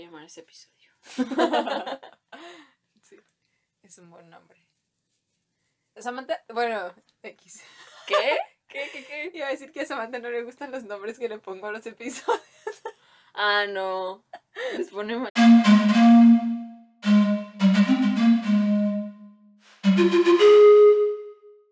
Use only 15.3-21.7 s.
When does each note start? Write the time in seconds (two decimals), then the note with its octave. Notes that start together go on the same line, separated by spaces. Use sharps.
15.37 A#3
15.65 G#3
15.89 G#3
15.93 A#3
17.04 G#3
17.60 G3
17.74 G#3
17.87 C4
18.02 G#3
18.16 A#3
18.44 G#3
19.84 G3
19.97 F4
20.11 F4
20.25 F4
20.39 G#4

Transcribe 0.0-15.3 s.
a llamar ese episodio. Sí, es un buen nombre. Samantha, bueno, X. ¿Qué? ¿Qué, qué, qué? Iba a decir que a Samantha no le gustan los nombres que le pongo a los episodios. Ah, no. Les pone,